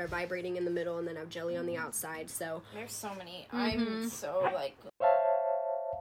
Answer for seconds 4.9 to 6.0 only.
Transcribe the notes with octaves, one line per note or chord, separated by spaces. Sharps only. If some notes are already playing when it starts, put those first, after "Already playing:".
C5 C#5 E5 F5 A5